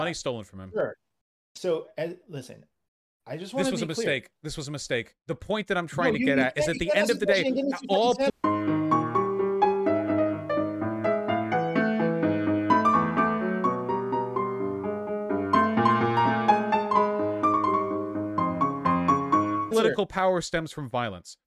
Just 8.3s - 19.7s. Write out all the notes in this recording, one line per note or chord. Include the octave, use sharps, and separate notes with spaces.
G#2 C6
D#3
A#2 C#6
G3 C#6
G3
G3 G#5
G#2 E5
G#2 E5
D#5
D#3
D5
G#2
A2
G#3 E5
A2 F5
E3 F#5
A3
E3
G#2
G#2
A3 B5
D6
E2 C#6
A3 D6
F#3
B2 C#6
G3 A#5
B2 A#5
G3 C6
G2
G#3
G#3
G2
A3 C6
A#2
C6
A#2
A#5
A3
G#3 G#5
G#3 A5
C6
G#3 B5
G#2
G#2 D6
C#6
G3 C6
C#6
G#2
G#2
F2 C6
C#3 C#6
F2 C6
C#3 C#6
G#2 C#6